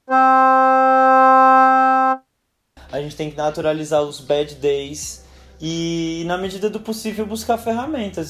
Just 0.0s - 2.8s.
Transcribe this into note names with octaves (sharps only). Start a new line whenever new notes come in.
C4 C5